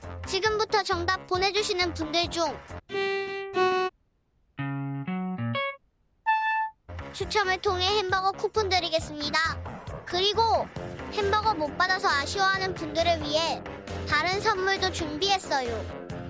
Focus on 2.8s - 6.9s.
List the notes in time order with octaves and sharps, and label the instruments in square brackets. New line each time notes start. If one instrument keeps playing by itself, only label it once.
[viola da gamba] G4
F#4
[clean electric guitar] C#3
F#3
A#2
C#5
[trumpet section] A5